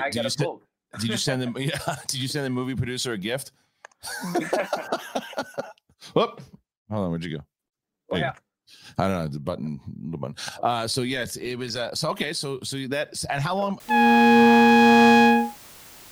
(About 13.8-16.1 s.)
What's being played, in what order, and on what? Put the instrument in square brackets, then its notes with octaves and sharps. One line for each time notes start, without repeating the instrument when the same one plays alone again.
[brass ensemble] A#3 [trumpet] G#5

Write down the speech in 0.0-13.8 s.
I did got you Did you send them? Yeah. Did you send the movie producer a gift? Whoop. Hold on, where'd you go? Oh, yeah. I don't know the button, the button. Uh, so yes, it was. Uh, so okay, so so that and how long?